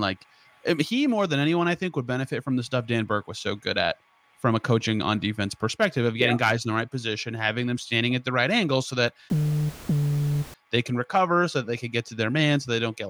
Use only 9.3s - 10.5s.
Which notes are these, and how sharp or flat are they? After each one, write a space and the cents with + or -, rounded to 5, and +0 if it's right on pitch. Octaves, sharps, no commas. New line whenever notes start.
D3 +35
D3 -20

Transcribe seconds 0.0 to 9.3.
Like um, he more than anyone, I think, would benefit from the stuff Dan Burke was so good at from a coaching on defense perspective of getting yeah. guys in the right position, having them standing at the right angle so that